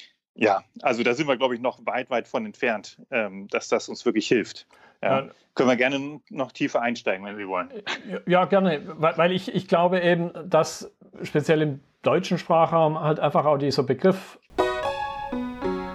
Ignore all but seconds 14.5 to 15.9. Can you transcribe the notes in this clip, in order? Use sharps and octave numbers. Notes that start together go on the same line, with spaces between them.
F#4 B4 D#5
C#5 G#5 A5
B3
F#3 C#4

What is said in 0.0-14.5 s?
ja, also da sind wir, glaube ich, noch weit, weit von entfernt, ähm, dass das uns wirklich hilft. Ja. Können wir gerne noch tiefer einsteigen, wenn Sie wollen. Ja, gerne, weil ich, ich glaube eben, dass speziell im deutschen Sprachraum halt einfach auch dieser Begriff